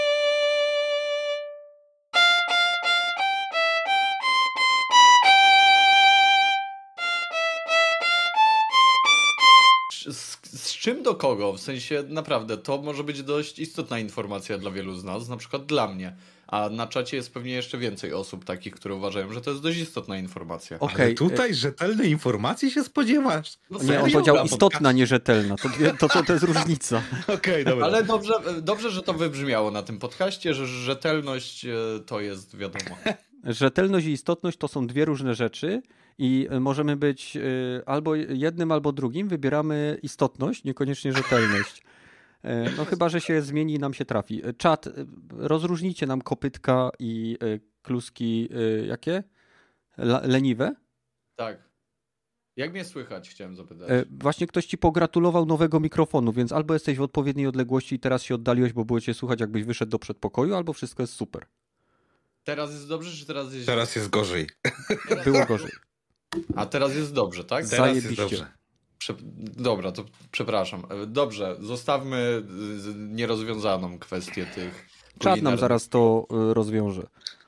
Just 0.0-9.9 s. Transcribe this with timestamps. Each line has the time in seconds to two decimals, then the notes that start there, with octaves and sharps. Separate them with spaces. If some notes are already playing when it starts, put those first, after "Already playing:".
Already playing: D5
2.14 F5
2.50 F5
2.85 F5
3.19 G5
3.53 E5
3.88 G5
4.22 C6
4.57 C6
4.91 B5
5.26 G5
6.99 F5
7.33 E5
7.68 E5
8.02 F5
8.36 A5
8.71 C6
9.06 D6
9.40 C6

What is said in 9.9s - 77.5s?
z, z czym do kogo? W sensie naprawdę, to może być dość istotna informacja dla wielu z nas, na przykład dla mnie. A na czacie jest pewnie jeszcze więcej osób takich, które uważają, że to jest dość istotna informacja. Okej, Ale tutaj rzetelnej informacji się spodziewasz? No Nie, on powiedział istotna, nierzetelna. To, to, to, to jest różnica. Okej, dobra. Ale dobrze, dobrze, że to wybrzmiało na tym podcaście, że rzetelność e, to jest wiadomo. Rzetelność i istotność to są dwie różne rzeczy i y, możemy być albo jednym, albo drugim. Wybieramy istotność, niekoniecznie rzetelność. E, No chyba, że się zmieni i nam się trafi. E, Czat, y, rozróżnijcie nam kopytka i kluski jakie? Leniwe? Tak. Jak mnie słychać, chciałem zapytać. E, Właśnie ktoś ci pogratulował nowego mikrofonu, więc albo jesteś w odpowiedniej odległości i teraz się oddaliłeś, bo było cię słuchać, jakbyś wyszedł do przedpokoju, albo wszystko jest super. Teraz jest dobrze, czy teraz jest Teraz jest gorzej. Było gorzej. A teraz jest dobrze, tak? Teraz jest Zajebiście. dobrze. Prze... Dobra, to przepraszam. E, Dobrze, zostawmy nierozwiązaną kwestię tych. Czat nam zaraz to y, rozwiąże.